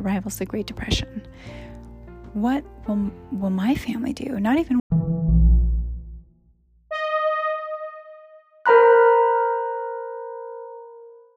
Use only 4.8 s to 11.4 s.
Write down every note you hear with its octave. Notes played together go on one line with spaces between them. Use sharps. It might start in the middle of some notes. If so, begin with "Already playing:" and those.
E3
A#1
D#5
A#4 C5 A#5 B5 F#6